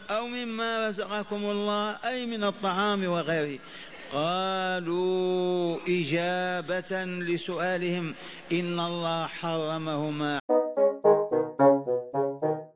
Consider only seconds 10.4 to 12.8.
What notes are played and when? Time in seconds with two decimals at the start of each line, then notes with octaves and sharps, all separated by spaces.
10.49 B3 D#4
10.77 G#3 C#4
11.04 D#3 G#3
11.32 B2 D#3
11.59 C#3
11.87 B2
12.14 C#3
12.42 B2 D#3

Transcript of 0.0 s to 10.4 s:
أو مما رزقكم الله أي من الطعام وغيره. قالوا إجابة لسؤالهم إن الله حرمهما